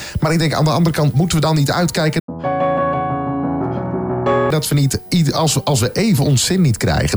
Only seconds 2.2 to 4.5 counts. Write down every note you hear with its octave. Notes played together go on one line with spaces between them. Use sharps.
E2
C#3 C#5 F#5
E2 C#5 F#5
E2 C#5 F#5
C#3 C#5 F#5
C#3
C#3
E2
B1
F#3
B1
B1
B2 G#4 C#5